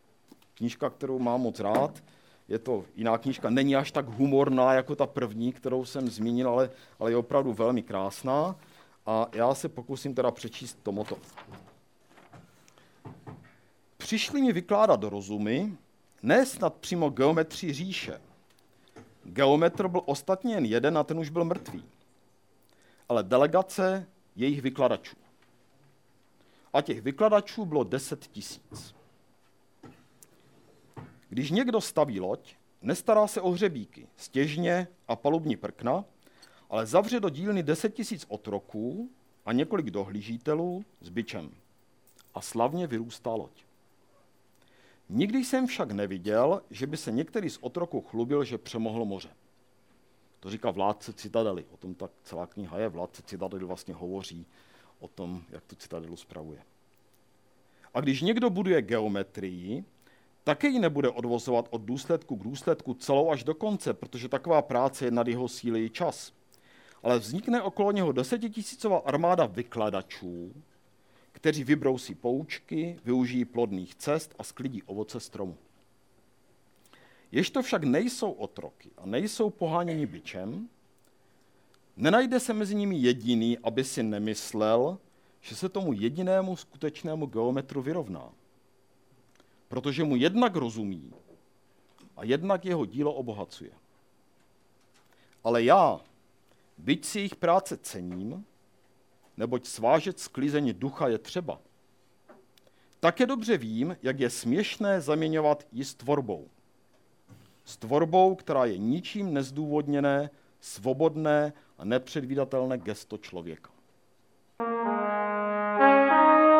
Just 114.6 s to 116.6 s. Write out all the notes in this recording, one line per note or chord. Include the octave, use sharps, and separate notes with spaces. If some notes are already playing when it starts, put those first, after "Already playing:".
Already playing: A#3
G#3
C#4
D#4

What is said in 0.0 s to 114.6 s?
knížka, kterou mám moc rád je to jiná knížka, není až tak humorná jako ta první, kterou jsem zmínil, ale, ale je opravdu velmi krásná. A já se pokusím teda přečíst tomuto. Přišli mi vykládat rozumy, ne snad přímo geometrii říše. Geometr byl ostatně jen jeden a ten už byl mrtvý. Ale delegace jejich vykladačů. A těch vykladačů bylo deset tisíc. Když někdo staví loď, nestará se o hřebíky, stěžně a palubní prkna, ale zavře do dílny 10 tisíc otroků a několik dohlížitelů s byčem. A slavně vyrůstá loď. Nikdy jsem však neviděl, že by se některý z otroků chlubil, že přemohl moře. To říká vládce Citadely. O tom tak celá kniha je. Vládce Citadely vlastně hovoří o tom, jak tu Citadelu spravuje. A když někdo buduje geometrii, také ji nebude odvozovat od důsledku k důsledku celou až do konce, protože taková práce je nad jeho síly i čas. Ale vznikne okolo něho desetitisícová armáda vykladačů, kteří vybrousí poučky, využijí plodných cest a sklidí ovoce stromu. Jež to však nejsou otroky a nejsou poháněni byčem, nenajde se mezi nimi jediný, aby si nemyslel, že se tomu jedinému skutečnému geometru vyrovná protože mu jednak rozumí a jednak jeho dílo obohacuje. Ale já, byť si jejich práce cením, neboť svážet sklizeň ducha je třeba, také dobře vím, jak je směšné zaměňovat ji s tvorbou. S tvorbou, která je ničím nezdůvodněné, svobodné a nepředvídatelné gesto člověka.